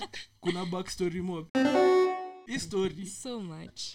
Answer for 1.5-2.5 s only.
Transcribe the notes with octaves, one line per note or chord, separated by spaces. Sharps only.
C4
D4
F#4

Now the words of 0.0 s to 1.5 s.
kuna backstory mob.